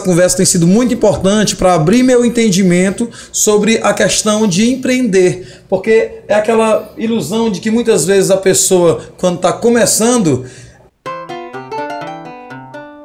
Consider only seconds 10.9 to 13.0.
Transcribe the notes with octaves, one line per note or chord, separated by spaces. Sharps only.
E3 C5
B3 F4
C3 G4
A4
D4
F5
E3
G5
B3
C3
D4